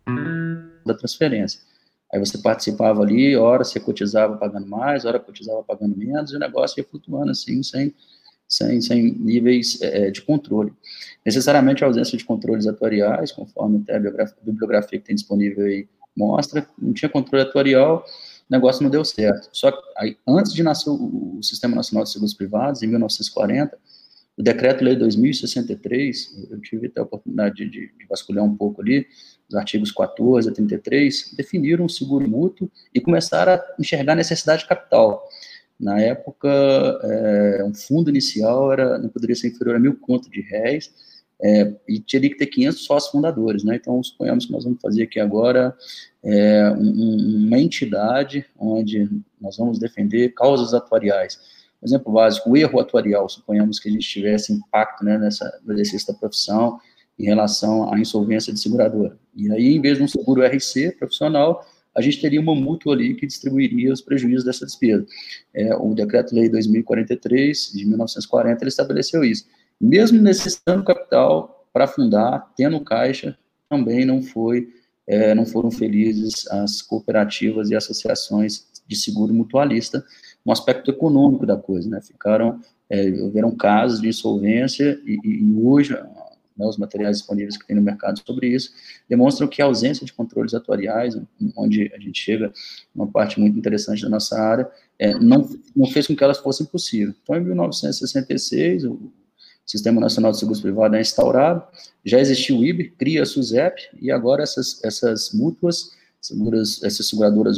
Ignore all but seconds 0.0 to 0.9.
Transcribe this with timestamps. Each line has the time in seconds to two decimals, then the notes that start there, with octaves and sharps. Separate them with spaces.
0.08 B2
0.17 D3
0.25 E3